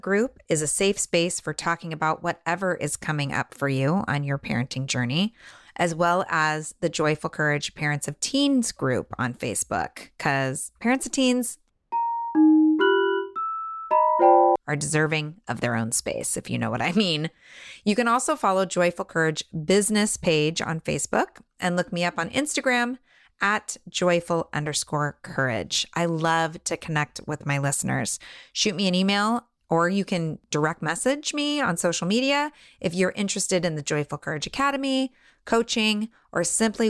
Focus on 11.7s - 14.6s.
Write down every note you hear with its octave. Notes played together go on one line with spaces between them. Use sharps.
A#5
D#4
F4 G4 B5 F6 F#6 F#7
E6
D#5 A#5 B5
F4 C5 D5 G5 A5 B5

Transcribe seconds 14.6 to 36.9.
are deserving of their own space, if you know what I mean. You can also follow Joyful Courage business page on Facebook and look me up on Instagram at joyful underscore courage. I love to connect with my listeners. Shoot me an email or you can direct message me on social media if you're interested in the Joyful Courage Academy, coaching, or simply